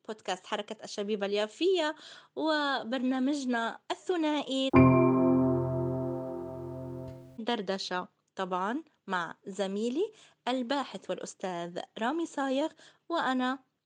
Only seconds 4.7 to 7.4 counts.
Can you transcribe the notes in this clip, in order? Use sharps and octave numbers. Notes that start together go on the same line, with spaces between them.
F2 C3 C6 D7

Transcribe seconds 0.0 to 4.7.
بودكاست حركة الشبيبة اليافية وبرنامجنا الثنائي